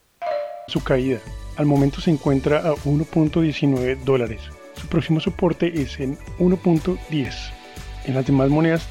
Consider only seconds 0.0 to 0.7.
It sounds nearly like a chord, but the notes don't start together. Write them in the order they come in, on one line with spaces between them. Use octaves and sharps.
F5 D#5 D5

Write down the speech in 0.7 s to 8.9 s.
su caída, al momento se encuentra a 1.19 dólares, su próximo soporte es en 1.10. En las demás monedas